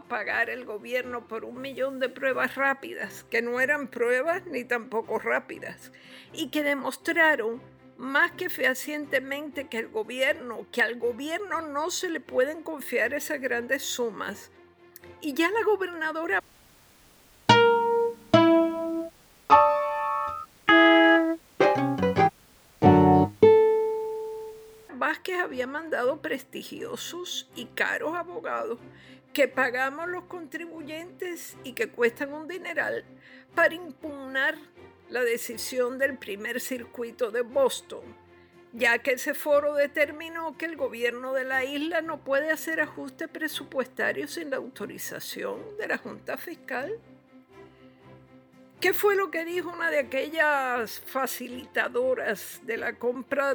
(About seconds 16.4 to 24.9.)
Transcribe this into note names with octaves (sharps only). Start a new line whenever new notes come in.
A#4
E4
D5 A5 C#6 D#6 E6
E4 G#4
G4 C5 D5 D#5 F#5 G#5
C3 C#4
F#2 B4
G#2 E3 G4 G#4 G5
F#2 D3 F#3 D4 F#4
A4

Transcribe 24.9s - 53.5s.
Vázquez había mandado prestigiosos y caros abogados que pagamos los contribuyentes y que cuestan un dineral para impugnar la decisión del primer circuito de Boston, ya que ese foro determinó que el gobierno de la isla no puede hacer ajustes presupuestarios sin la autorización de la Junta Fiscal. ¿Qué fue lo que dijo una de aquellas facilitadoras de la compra